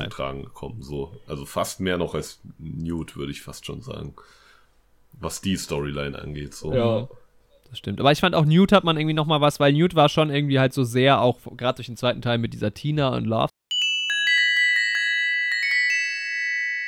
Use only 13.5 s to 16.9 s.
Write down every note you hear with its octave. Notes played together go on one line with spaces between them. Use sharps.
F#7
E7
G#6
B6
A#6
B6
A#6
G#6
A#6
C#7
B6
E7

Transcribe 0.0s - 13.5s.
zum Tragen gekommen. So. Also fast mehr noch als Newt, würde ich fast schon sagen. Was die Storyline angeht. So. Ja. Das stimmt. Aber ich fand auch Newt hat man irgendwie noch mal was, weil Newt war schon irgendwie halt so sehr auch, gerade durch den zweiten Teil mit dieser Tina und Love